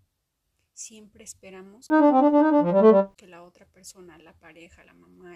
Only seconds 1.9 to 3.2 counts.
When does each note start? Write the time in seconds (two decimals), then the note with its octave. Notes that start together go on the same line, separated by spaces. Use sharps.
1.91 D#4
2.00 D4
2.11 C4
2.20 D4
2.31 D4
2.40 D#4
2.51 D4
2.61 F3
2.71 G3
2.81 A3
2.91 G3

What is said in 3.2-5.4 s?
que la otra persona, la pareja, la mamá,